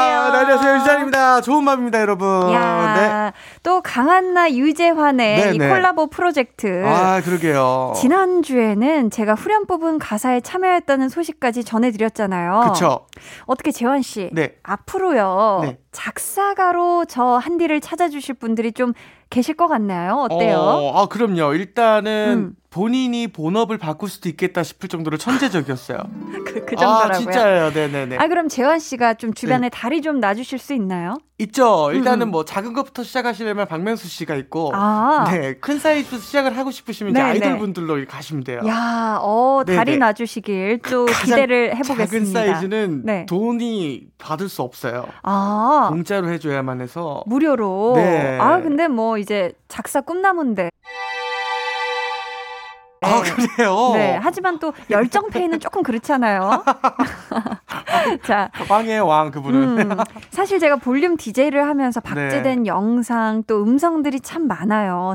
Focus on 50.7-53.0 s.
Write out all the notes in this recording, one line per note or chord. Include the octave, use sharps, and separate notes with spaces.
B4 G5 A5 D6 B6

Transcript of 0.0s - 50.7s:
아, 네, 안녕하세요. 유찬입니다. 좋은 밤입니다, 여러분. 야, 또 강한나 유재환의 네, 이 네. 콜라보 프로젝트. 네. 아, 그러게요. 지난주에는 제가 후렴 부분 가사에 참여했다는 소식까지 전해 드렸잖아요. 그쵸. 어떻게 재환 씨? 네. 앞으로요. 네. 작사가로 저 한디를 찾아주실 분들이 좀 계실 것 같나요? 어때요? 어, 아, 그럼요. 일단은 음. 본인이 본업을 바꿀 수도 있겠다 싶을 정도로 천재적이었어요. 그, 그 정도라고요. 아, 진짜예요. 네네네. 아, 그럼 재환 씨가 좀 주변에 다리 좀 놔주실 수 있나요? 있죠. 일단은 음. 뭐 작은 것부터 시작하시려면 박명수 씨가 있고, 아. 네, 큰 사이즈부터 시작을 하고 싶으시면 이제 네, 아이돌 네. 분들로 가시면 돼요. 야, 어, 네네. 다리 놔주시길 또 기대를 해보겠습니다. 작은 사이즈는 네. 돈이 받을 수 없어요. 아, 공짜로 해줘야만 해서. 무료로. 네. 아, 근데 뭐 이제 작사 꿈나무인데.